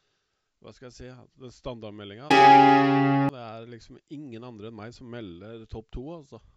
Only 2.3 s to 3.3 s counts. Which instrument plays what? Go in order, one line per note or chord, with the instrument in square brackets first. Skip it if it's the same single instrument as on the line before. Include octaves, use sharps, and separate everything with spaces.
[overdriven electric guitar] C#3 [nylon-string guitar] G4 G#4 G#5